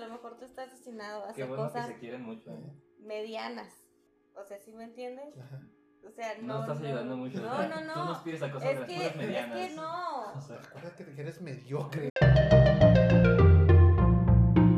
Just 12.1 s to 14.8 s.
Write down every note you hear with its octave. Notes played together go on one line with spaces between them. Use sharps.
C5
C2 C3 D#3 D5
D#5
C2 C3 D#3 D#5
D5
A#1 A#2 F3 D#5
C5
A#1 A#2 F3 C5
A#4
F2 D#3 G4
F2 D#3 F4
C2 A#2 F3 F4
C2 A#2 F3
A#2 F3 D#4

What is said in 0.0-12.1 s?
lo mejor tú estás destinado a Qué hacer bueno que cosas se quieren mucho. ¿eh? medianas. O sea, ¿sí me entiendes? Ajá. O sea, No, no. estás ayudando mucho. No, no, Tú no. nos pides a cosas Es de que, es que no. O sea, Acuérdate que eres mediocre.